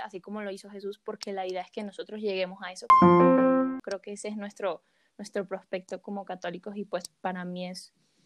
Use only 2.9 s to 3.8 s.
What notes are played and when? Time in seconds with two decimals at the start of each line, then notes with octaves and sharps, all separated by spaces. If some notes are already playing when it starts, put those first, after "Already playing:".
Already playing: C6
3.02 F3
3.20 C4
3.38 C4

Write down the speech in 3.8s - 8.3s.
Creo que ese es nuestro, nuestro prospecto como católicos y pues para mí es,